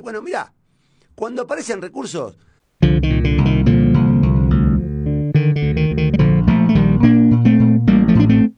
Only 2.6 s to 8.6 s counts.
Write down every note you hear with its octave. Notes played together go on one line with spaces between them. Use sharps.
C2 D3 F3
D#3
A#2
D3
C2
D#3
A#2 D3 F3
C2
C2
D2
D2
D3
D3 D#3
D3
D2
D#3
D2
D#3
G3
A#1 D3 F3
A#1 F3 A3
A3
A#1 D#3 G3
A#2 A#3 D4
A#2
A3 C4
A#2
A1 G3 A#3
F3 A3
A2 D4
A3 C4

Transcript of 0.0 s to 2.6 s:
Bueno, mira, cuando aparecen recursos,